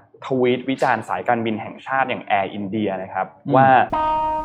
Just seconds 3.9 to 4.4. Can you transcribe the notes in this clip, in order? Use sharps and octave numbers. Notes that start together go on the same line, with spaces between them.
D#4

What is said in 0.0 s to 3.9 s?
ทวีตวิจารณ์สายการบินแห่งชาติอย่างแอร์อินเดียนะครับอืมว่า